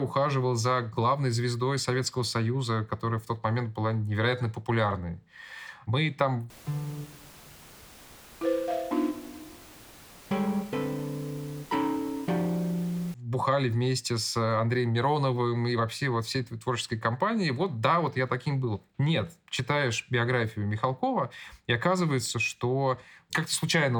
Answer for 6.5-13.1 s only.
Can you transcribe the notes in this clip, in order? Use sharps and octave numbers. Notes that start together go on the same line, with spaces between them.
D3
E4 B4 C5
E5 F5
B3 D4 D#4 F4
G3 G#3 G4 A4 C#5
D3 C4 A4 B4
C#4 D#4 A4 A#5 B5
F3 D#4 F#4 G4 D5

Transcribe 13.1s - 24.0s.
бухали вместе с Андреем Мироновым и вообще вот всей этой творческой компании. Вот да, вот я таким был. Нет, читаешь биографию Михалкова, и оказывается, что как-то случайно